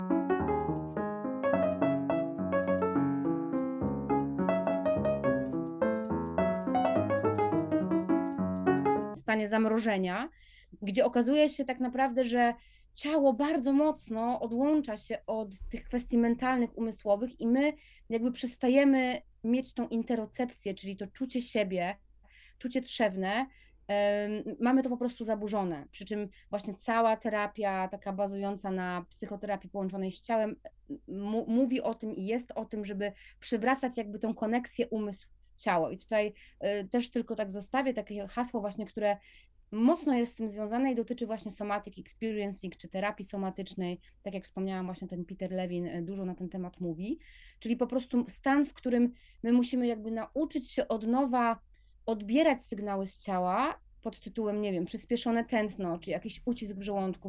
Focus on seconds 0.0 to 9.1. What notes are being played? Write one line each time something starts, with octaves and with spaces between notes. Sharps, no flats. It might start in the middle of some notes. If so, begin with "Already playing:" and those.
Already playing: F#3
C#4 E4
F#4
D#2
G#4
D#3
G#3
C4
C#5
F#2 E5
D#5
C#3 E5
E3 E5
F#2
C#5
F#2 C#5
A4
C#3
E3
C4
C#2
C#3 G#4
F#3
E5
C#4 E5
D#5
C#2
D#5
C3 C#5
E3
A3 C5
E2
F#3 E5
C4
F#5
E5
G#2 D#5
C#5
G#2 A4
G#4
D#3 E4
D#4
F#3
E4
C#4 E4
F#2
C#3 F#4
G#4
G#3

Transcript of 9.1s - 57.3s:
stanie zamrożenia, gdzie okazuje się tak naprawdę, że ciało bardzo mocno odłącza się od tych kwestii mentalnych, umysłowych i my jakby przestajemy mieć tą interocepcję, czyli to czucie siebie, czucie trzewne, mamy to po prostu zaburzone. Przy czym właśnie cała terapia, taka bazująca na psychoterapii połączonej z ciałem, mówi o tym i jest o tym, żeby przywracać jakby tą koneksję umysł-ciało. I tutaj y, też tylko tak zostawię takie hasło właśnie, które mocno jest z tym związane i dotyczy właśnie somatic experiencing, czy terapii somatycznej, tak jak wspomniałam, właśnie ten Peter Lewin y, dużo na ten temat mówi, czyli po prostu stan, w którym my musimy jakby nauczyć się od nowa odbierać sygnały z ciała pod tytułem, nie wiem, przyspieszone tętno, czy jakiś ucisk w żołądku,